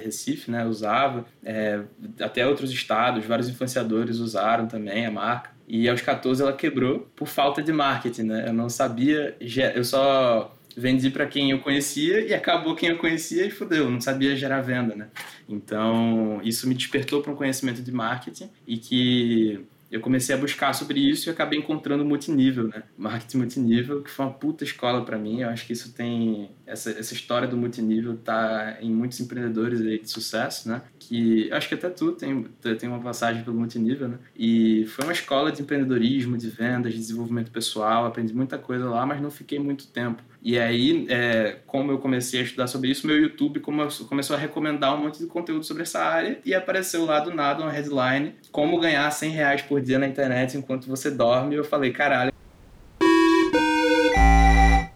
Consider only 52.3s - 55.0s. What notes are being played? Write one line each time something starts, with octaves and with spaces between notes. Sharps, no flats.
E4 F#4
D#4 B4
A1 G5 B6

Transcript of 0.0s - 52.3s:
Recife, né? Usava. É, até outros estados, vários influenciadores usaram também a marca. E aos 14 ela quebrou por falta de marketing, né? Eu não sabia, eu só vendi para quem eu conhecia e acabou quem eu conhecia e fudeu, não sabia gerar venda, né? Então, isso me despertou para um conhecimento de marketing e que eu comecei a buscar sobre isso e acabei encontrando multinível, né? Marketing multinível, que foi uma puta escola para mim. Eu acho que isso tem essa, essa história do multinível tá em muitos empreendedores aí de sucesso, né? Que acho que até tu tem, tem uma passagem pelo multinível, né? E foi uma escola de empreendedorismo, de vendas, de desenvolvimento pessoal. Aprendi muita coisa lá, mas não fiquei muito tempo. E aí, é, como eu comecei a estudar sobre isso, meu YouTube começou a recomendar um monte de conteúdo sobre essa área e apareceu lá do nada uma headline: Como ganhar 100 reais por dia na internet enquanto você dorme. E eu falei: Caralho,